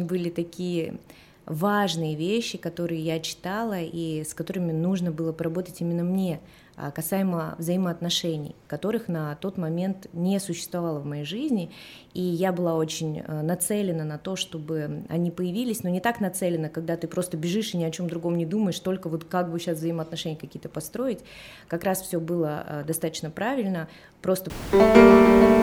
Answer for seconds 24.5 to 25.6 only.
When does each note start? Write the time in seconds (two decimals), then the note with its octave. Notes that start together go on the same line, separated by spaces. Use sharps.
24.73 G3
24.80 A3
24.95 G3 A#3
25.11 A3
25.26 G3
25.41 A3